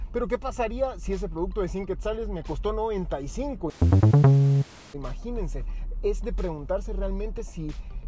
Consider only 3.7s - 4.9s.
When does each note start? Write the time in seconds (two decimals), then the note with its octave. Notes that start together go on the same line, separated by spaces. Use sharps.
3.82 F2
3.92 G2
4.03 A2
4.13 D3
4.24 C#3